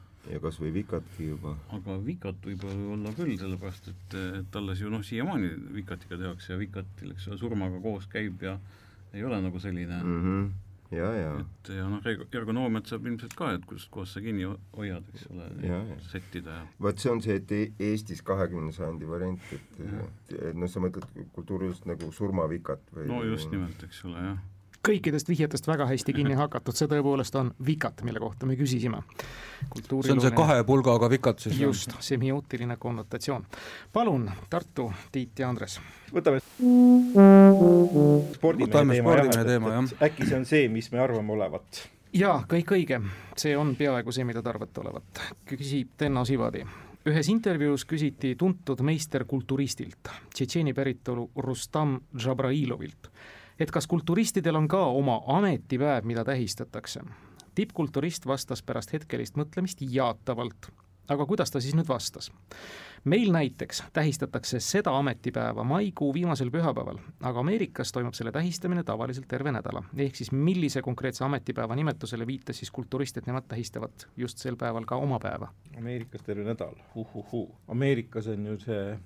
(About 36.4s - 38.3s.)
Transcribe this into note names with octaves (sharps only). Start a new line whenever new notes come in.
B3
G3
F3
D3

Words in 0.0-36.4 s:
ja kas või vikatki juba. aga vikat võib olla küll, sellepärast et, et alles ju noh, siiamaani vikatiga tehakse ja vikatil, eks ole, surmaga koos käib ja ei ole nagu selline mm -hmm ja, ja. et ja noh, ergonoomiat saab ilmselt ka, et kust kohast sa kinni hoiad, eks ole, settida ja vot see on see, et e-, Eestis kahekümne sajandi variant, et, et noh, sa mõtled kultuuriliselt nagu surmavikat või no just nimelt, eks ole, jah. Kõikidest vihjetest väga hästi kinni hakatud, see tõepoolest on vikat, mille kohta me küsisime. see on see kahe pulgaga vikat siis? just, semiootiline konnotatsioon. palun, Tartu, Tiit ja Andres. võtame